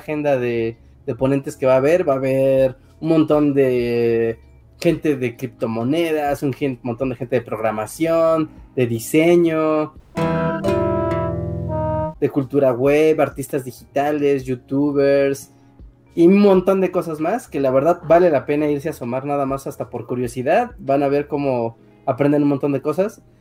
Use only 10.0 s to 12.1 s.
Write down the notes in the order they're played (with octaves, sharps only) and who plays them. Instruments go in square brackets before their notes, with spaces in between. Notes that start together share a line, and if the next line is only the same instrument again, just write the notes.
[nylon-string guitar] E2 E3 [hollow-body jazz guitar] G2 D#3 [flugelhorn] E4 [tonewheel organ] F6 G6
[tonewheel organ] E2 G#2 B2 [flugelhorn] E4 [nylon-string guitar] F4 G4 D5
[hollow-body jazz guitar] E3
[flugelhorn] D#4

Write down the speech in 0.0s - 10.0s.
agenda de, de ponentes que va a haber, va a haber un montón de gente de criptomonedas, un montón de gente de programación, de diseño,